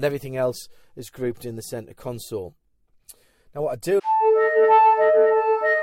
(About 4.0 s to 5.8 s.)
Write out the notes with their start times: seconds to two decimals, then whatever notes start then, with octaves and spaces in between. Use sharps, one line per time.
4.05 A5
4.21 A4
4.36 D#5
4.51 A4
4.67 A5
4.83 A4
4.98 D#5
5.14 A4
5.30 A5
5.45 A4
5.61 D#5